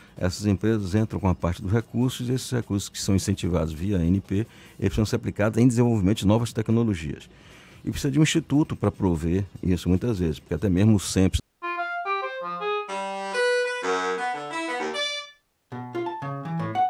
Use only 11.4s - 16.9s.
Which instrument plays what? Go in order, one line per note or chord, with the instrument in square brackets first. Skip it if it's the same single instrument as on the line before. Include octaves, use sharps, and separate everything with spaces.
[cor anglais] F4
F5
G4
C5
F3
G#4
[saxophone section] G3
B4
B4
F#2
B3
D3
E4
B3
D#2
D5
[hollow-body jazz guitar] B2
F4
A5
C#3
E3
A2
F#5